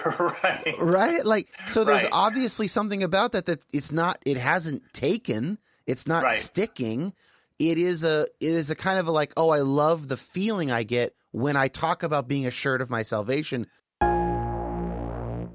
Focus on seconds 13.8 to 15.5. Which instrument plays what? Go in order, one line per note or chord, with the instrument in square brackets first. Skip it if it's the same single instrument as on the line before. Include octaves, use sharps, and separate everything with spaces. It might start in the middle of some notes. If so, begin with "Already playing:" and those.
[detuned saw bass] A#1 [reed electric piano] F4 G#5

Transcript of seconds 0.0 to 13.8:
right. Right? Like so there's Right. obviously something about that that it's not it hasn't taken, it's not Right. sticking. It is a it is a kind of a like, oh, I love the feeling I get when I talk about being assured of my salvation.